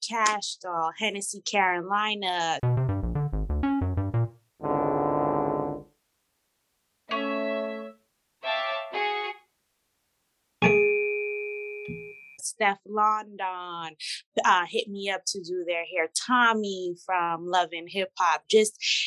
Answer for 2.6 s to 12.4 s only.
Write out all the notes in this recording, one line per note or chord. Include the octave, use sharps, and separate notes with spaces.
B2
C3
G2
A#1
D3
G#1
D2
C#4
F#2
G2
A#2
G#1 C#2 D3
A3 C#4 C#5 E5
C#5 E5 F5 G5 A5 D6
F#4 G#4 C#7
A3 G#4 A5 C#6 D7 D#7